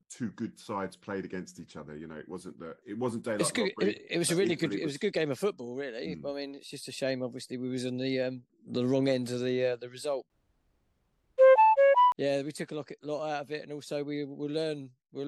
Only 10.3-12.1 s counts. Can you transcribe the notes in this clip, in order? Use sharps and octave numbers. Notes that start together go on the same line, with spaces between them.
C5
A5
C#5
B5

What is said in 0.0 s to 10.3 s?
Two good sides played against each other. You know, it wasn't that it wasn't daylight. Good. It, it was a really good. It was a good game of football, really. Mm. I mean, it's just a shame. Obviously, we was on the um, the wrong end of the uh, the result.